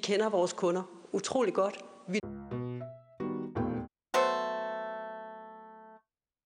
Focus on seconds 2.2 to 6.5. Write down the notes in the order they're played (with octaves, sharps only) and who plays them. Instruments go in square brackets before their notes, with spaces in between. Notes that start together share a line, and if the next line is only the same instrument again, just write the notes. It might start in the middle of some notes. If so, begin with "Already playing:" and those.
[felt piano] C#2
B2
E5
D#3 G3 B3 F#4
E1 D#2 A#2 A3 B3 G5
[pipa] F#3 A3 B3 C5